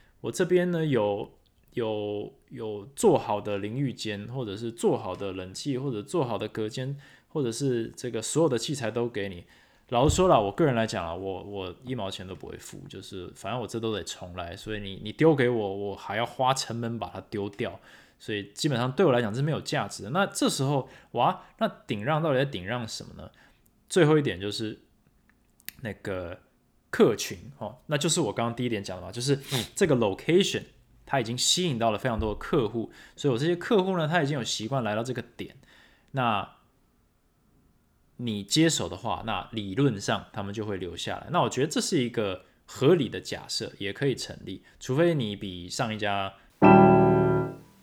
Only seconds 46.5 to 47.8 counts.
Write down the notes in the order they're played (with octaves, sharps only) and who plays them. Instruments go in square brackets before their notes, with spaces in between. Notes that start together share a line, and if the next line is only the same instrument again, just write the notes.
[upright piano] D#1 F#3 G3 E4 G5 E7